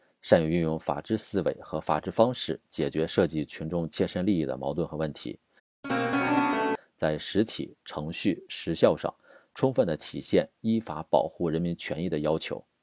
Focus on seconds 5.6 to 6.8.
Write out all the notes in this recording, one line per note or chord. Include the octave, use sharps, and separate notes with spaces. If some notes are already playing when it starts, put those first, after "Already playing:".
C#4
B2 A#3 C4
B3 C#4
F#3
D4
B3 C#4
A3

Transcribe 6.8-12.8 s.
在实体、程序、时效上充分的体现依法保护人民权益的要求。